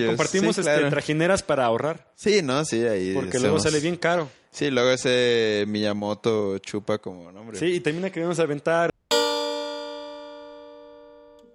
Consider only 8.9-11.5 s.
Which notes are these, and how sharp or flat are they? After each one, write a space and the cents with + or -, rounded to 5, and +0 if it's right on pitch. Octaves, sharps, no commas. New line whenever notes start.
D4 +0 A#4 +35